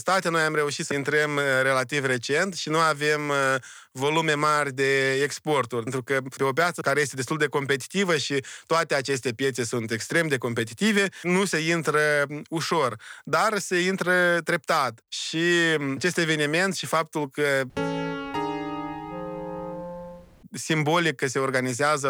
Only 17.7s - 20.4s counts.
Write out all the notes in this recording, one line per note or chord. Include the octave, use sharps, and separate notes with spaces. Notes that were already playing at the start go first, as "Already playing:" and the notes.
E3 C#4 A4
D#3 D4 G#4 A#5
F3